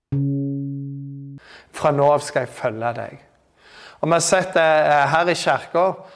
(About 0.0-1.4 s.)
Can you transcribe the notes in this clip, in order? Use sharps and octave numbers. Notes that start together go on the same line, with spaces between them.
C#3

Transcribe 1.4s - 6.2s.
Fra nå av skal jeg følge deg. Og Vi har sett det eh, her i kirka